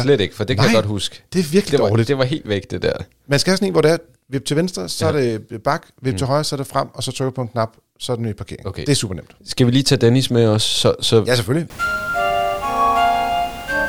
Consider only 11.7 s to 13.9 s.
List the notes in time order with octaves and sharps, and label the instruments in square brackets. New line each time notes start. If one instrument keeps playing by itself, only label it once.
[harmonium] G#3 [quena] F6
[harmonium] G4 D5 [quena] F5
[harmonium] A#3 C4 G#5 [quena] C#6
[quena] F5
[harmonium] G#3 D4 C#5 [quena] G6